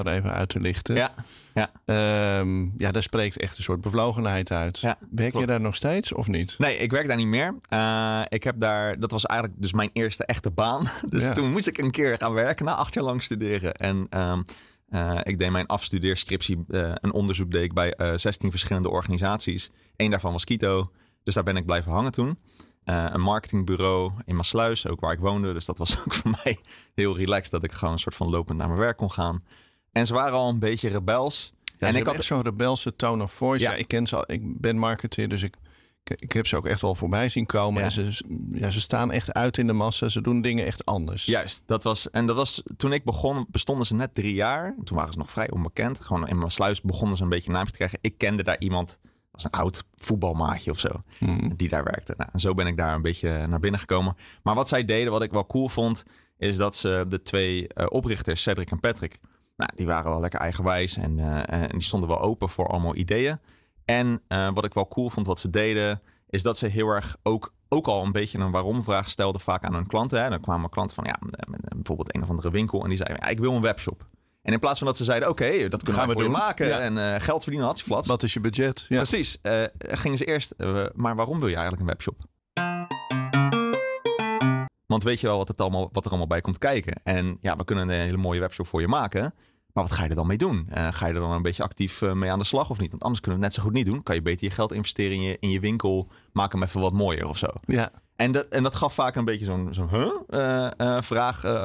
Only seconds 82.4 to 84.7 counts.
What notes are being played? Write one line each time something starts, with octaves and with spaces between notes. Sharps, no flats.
F3
A#5
C3
C#3
A#3
C5
A#4
A3
C3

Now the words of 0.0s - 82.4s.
dat even uit te lichten. Ja, ja. Ehm, ja, daar spreekt echt een soort bevlogenheid uit. Ja, Werk je daar nog steeds of niet? Nee, ik werk daar niet meer. Ik heb daar, dat was eigenlijk dus mijn eerste echte baan. Dus Ja. toen moest ik een keer gaan werken na acht jaar lang studeren. En ehm, eh, ik deed mijn afstudeerscriptie, eh, een onderzoek deed ik bij eh 16 verschillende organisaties. Eén daarvan was Kito. Dus daar ben ik blijven hangen toen. Een marketingbureau in Maasluis, ook waar ik woonde. Dus dat was ook voor mij heel relaxed dat ik gewoon een soort van lopend naar mijn werk kon gaan. En ze waren al een beetje rebels. Ja, en en ik had echt zo'n rebelse tone of voice. Ja. Ja. ik ken ze al. Ik ben marketeer, dus ik, ik, heb ze ook echt wel voorbij zien komen. Ja. En ze, ja, ze staan echt uit in de massa. Ze doen dingen echt anders. Juist, dat was. En dat was toen ik begon, bestonden ze net drie jaar. Toen waren ze nog vrij onbekend. Gewoon in mijn sluis begonnen ze een beetje naamje te krijgen. Ik kende daar iemand, dat was een oud voetbalmaatje of zo, Hmm. die daar werkte. Nou, en zo ben ik daar een beetje naar binnen gekomen. Maar wat zij deden, wat ik wel cool vond, is dat ze de twee eh, oprichters, Cedric en Patrick, nou, die waren wel lekker eigenwijs en, eh, en die stonden wel open voor allemaal ideeën. En eh, wat ik wel cool vond wat ze deden, is dat ze heel erg ook, ook al een beetje een waarom-vraag stelden vaak aan hun klanten. Hè. Dan kwamen klanten van ja, met bijvoorbeeld een of andere winkel en die zeiden ja, ik wil een webshop. En in plaats van dat ze zeiden oké, dat kunnen Gaan we we voor je doen. maken Ja. en eh, geld verdienen, had flats. Wat is je budget? Ja. Precies. eh, gingen ze eerst, eh, maar waarom wil je eigenlijk een webshop?